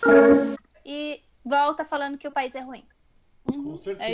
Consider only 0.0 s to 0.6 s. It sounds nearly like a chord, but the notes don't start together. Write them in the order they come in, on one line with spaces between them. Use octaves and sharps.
A#4 C#4 A3 C#5